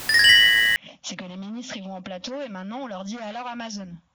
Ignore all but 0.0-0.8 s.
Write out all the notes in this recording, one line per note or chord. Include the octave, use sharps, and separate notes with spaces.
A6
A#6
G#6
F#7
B6